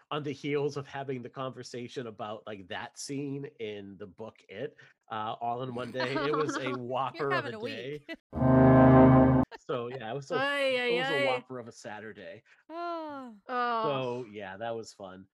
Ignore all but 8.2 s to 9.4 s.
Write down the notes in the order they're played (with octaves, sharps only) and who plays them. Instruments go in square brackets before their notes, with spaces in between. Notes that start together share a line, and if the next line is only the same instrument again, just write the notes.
[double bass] D#2 C3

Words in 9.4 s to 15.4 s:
So yeah, it was, a, Ay, it ay, was ay. a whopper of a Saturday. oh oh So yeah, that was fun.